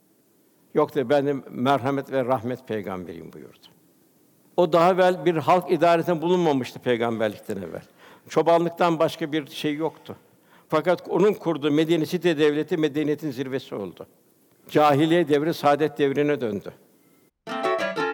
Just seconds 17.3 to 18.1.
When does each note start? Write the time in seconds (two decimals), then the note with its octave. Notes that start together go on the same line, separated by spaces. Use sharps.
17.47 A3 A#3 C4
17.63 F#4 A4 C#5 E5 G5
17.78 G3 G#3 C#5 D5 E5
17.96 C#4 F4 A4 A#4